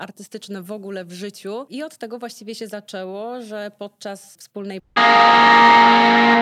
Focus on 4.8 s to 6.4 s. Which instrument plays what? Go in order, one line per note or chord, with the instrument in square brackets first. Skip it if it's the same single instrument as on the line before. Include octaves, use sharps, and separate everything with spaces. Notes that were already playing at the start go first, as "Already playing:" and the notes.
[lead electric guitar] A#3 G#4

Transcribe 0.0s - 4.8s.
artystyczne w ogóle w życiu. I od tego właściwie się zaczęło, że podczas wspólnej